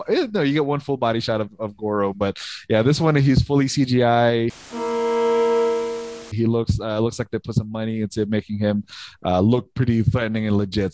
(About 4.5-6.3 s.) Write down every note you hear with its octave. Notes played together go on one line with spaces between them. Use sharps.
A#3 E4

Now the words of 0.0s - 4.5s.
Eh, no, you get one full body shot of, of Goro, but yeah, this one he's fully CGI.